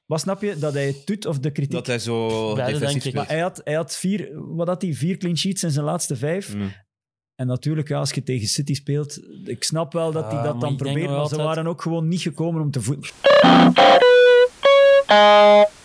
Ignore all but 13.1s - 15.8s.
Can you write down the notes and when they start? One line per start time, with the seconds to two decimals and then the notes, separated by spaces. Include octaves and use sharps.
13.26 C#5 D5
13.44 F3 B3 C#4 G5
13.78 C5 C#5 F5 G5
14.02 B4
14.65 C#5
15.11 D#5 G#5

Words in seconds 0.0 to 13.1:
wat snap je? Dat hij het doet of de kritiek? Dat hij zo Beide, defensief denk ik. Maar hij had, hij had vier, wat had hij? Vier clean sheets in zijn laatste vijf. Mm. En natuurlijk, ja, als je tegen City speelt, ik snap wel dat hij dat dan probeert, maar ze altijd- waren ook gewoon niet gekomen om te voeten.